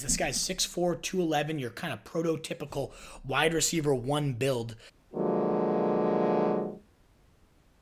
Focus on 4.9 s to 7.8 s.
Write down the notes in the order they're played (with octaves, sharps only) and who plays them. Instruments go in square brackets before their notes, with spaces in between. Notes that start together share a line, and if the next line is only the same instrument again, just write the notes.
[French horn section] D3 F3 F#3 G#3 A#3 F#4